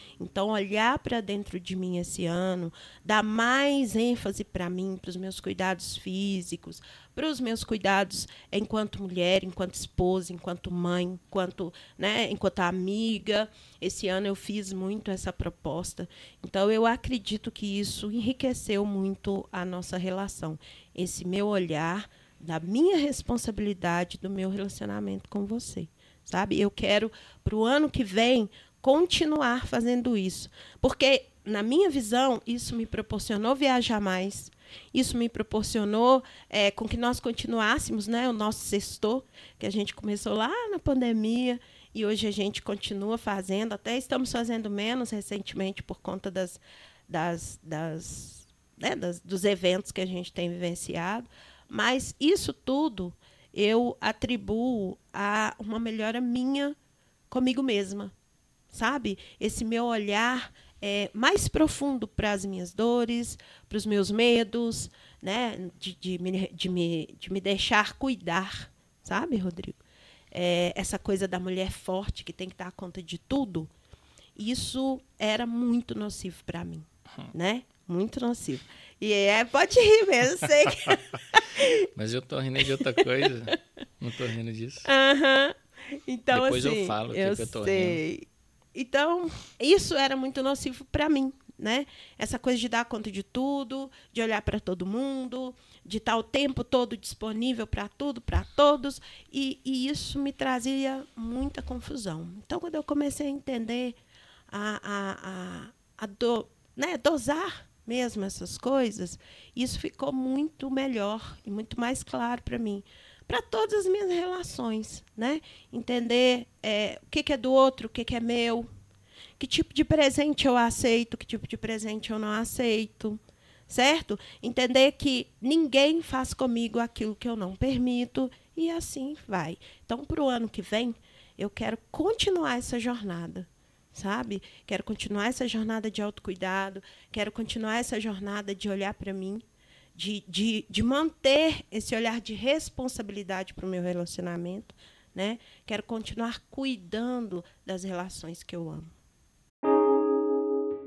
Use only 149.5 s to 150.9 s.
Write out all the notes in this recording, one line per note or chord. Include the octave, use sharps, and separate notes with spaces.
C#4 D#4 G#4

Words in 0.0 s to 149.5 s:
Então, olhar para dentro de mim esse ano, dar mais ênfase para mim, para os meus cuidados físicos, para os meus cuidados enquanto mulher, enquanto esposa, enquanto mãe, enquanto, né, enquanto amiga. Esse ano eu fiz muito essa proposta. Então, eu acredito que isso enriqueceu muito a nossa relação. Esse meu olhar da minha responsabilidade do meu relacionamento com você sabe? Eu quero para o ano que vem continuar fazendo isso. Porque, na minha visão, isso me proporcionou viajar mais, isso me proporcionou é, com que nós continuássemos né, o nosso sextor, que a gente começou lá na pandemia e hoje a gente continua fazendo, até estamos fazendo menos recentemente por conta das, das, das, né, das dos eventos que a gente tem vivenciado. Mas isso tudo eu atribuo a uma melhora minha comigo mesma sabe? Esse meu olhar é, mais profundo para as minhas dores, para os meus medos, né? De, de, me, de, me, de me deixar cuidar, sabe, Rodrigo? É, essa coisa da mulher forte que tem que dar conta de tudo, isso era muito nocivo para mim, hum. né? Muito nocivo. E é, pode rir mesmo, sei. Que... Mas eu tô rindo de outra coisa. Não tô rindo disso. Aham. Uhum. Então, Depois assim, eu falo eu que eu tô sei. rindo. Então, isso era muito nocivo para mim, né? Essa coisa de dar conta de tudo, de olhar para todo mundo, de estar o tempo todo disponível para tudo, para todos, e, e, isso me trazia muita confusão. Então, quando eu comecei a entender a, a, a, a do, né, dosar mesmo essas coisas, isso ficou muito melhor e muito mais claro para mim para todas as minhas relações, né? Entender é, o que, que, é do outro, o que, que é meu, que tipo de presente eu aceito, que tipo de presente eu não aceito, certo? Entender que ninguém faz comigo aquilo que eu não permito e assim vai. Então, para o ano que vem, eu quero continuar essa jornada, sabe? Quero continuar essa jornada de autocuidado, quero continuar essa jornada de olhar para mim de, de, de manter esse olhar de responsabilidade para o meu relacionamento. Né? Quero continuar cuidando das relações que eu amo.